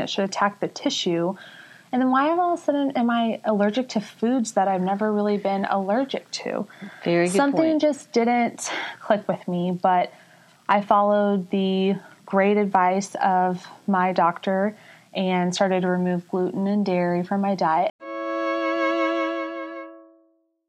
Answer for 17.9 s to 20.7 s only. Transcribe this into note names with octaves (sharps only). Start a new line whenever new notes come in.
E4 C#5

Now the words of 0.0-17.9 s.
it should attack the tissue? And then why all of a sudden am I allergic to foods that I've never really been allergic to? Very good Something point. just didn't click with me, but I followed the great advice of my doctor and started to remove gluten and dairy from my diet.